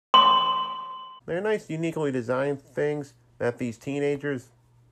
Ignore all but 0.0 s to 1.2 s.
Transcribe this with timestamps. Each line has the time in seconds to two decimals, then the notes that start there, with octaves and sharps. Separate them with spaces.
0.14 C6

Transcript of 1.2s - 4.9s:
They're nice, uniquely designed things that these teenagers